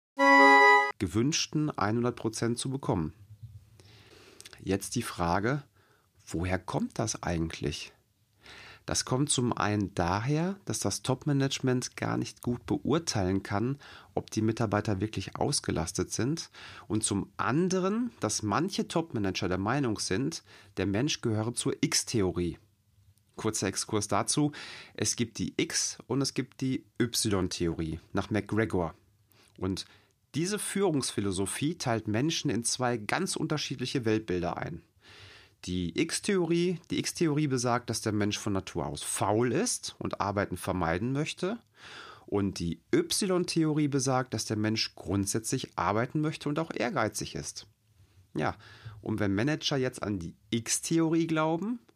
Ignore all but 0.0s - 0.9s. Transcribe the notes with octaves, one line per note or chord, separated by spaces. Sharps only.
C#4 B5
G#4
G#4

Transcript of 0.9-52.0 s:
gewünschten 100 Prozent zu bekommen. Jetzt die Frage, woher kommt das eigentlich? Das kommt zum einen daher, dass das Top-Management gar nicht gut beurteilen kann, ob die Mitarbeiter wirklich ausgelastet sind. Und zum anderen, dass manche Top-Manager der Meinung sind, der Mensch gehöre zur X-Theorie. Kurzer Exkurs dazu. Es gibt die X- und es gibt die Y-Theorie nach McGregor. Und diese Führungsphilosophie teilt Menschen in zwei ganz unterschiedliche Weltbilder ein. Die X-Theorie, die X-Theorie besagt, dass der Mensch von Natur aus faul ist und Arbeiten vermeiden möchte. Und die Y-Theorie besagt, dass der Mensch grundsätzlich arbeiten möchte und auch ehrgeizig ist. Ja, und wenn Manager jetzt an die X-Theorie glauben,